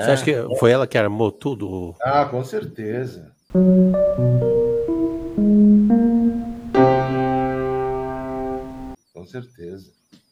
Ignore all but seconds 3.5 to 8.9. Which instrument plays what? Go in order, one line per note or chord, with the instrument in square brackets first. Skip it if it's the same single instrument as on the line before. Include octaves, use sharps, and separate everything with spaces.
[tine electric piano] F#3
D5
B2
A#4
E4
G#3
A#3
[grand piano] C3 G4